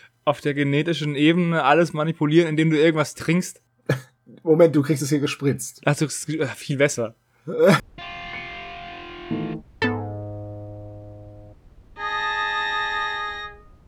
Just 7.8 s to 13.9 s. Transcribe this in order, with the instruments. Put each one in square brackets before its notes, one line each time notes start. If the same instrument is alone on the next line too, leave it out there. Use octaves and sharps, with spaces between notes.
[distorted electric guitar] F4 G4
[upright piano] C#7
D#3 E3 A3
[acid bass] G#2 [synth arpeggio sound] B3 A4
[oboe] G#4 [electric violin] D#5 A#6 [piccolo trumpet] A5